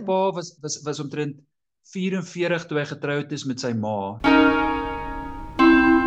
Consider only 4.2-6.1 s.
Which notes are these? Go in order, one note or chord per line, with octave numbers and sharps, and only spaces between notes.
C#4 D#4 A#4
C4 E4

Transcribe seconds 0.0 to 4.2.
pa was was was omtrent 44 toe hy getroud is met sy ma.